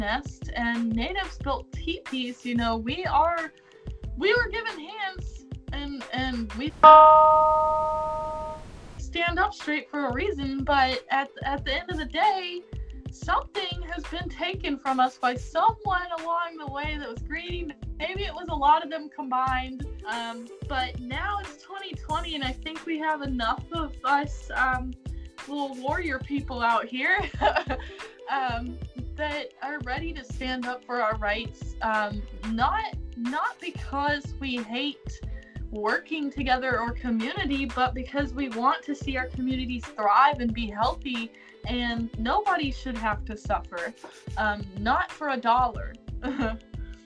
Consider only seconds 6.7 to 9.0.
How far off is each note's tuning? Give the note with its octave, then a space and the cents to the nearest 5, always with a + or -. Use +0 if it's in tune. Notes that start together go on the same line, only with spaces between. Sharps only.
D#5 +0 A#5 -30 D#6 +0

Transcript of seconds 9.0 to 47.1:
stand up straight for a reason. But at at the end of the day, something has been taken from us by someone along the way that was greedy. Maybe it was a lot of them combined. Um, but now it's 2020, and I think we have enough of us. Um, little warrior people out here um, that are ready to stand up for our rights. Um, not not because we hate working together or community, but because we want to see our communities thrive and be healthy. And nobody should have to suffer, um, not for a dollar.